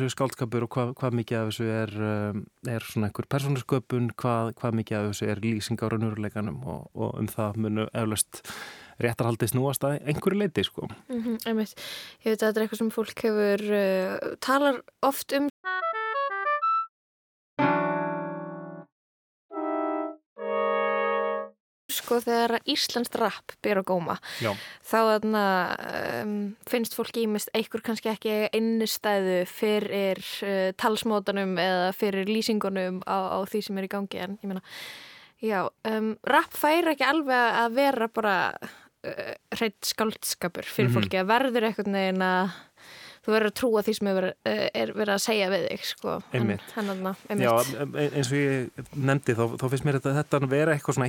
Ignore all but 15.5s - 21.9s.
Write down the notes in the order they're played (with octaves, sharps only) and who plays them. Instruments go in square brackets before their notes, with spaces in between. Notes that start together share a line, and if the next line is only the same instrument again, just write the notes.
[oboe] F#4
E5
A4
C#5
G4
D5
E6
[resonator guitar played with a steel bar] E3 F#3 C#4 D4
[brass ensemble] D#4 E4 F#4 G4 E5
G#3 A#4 C#5 D#5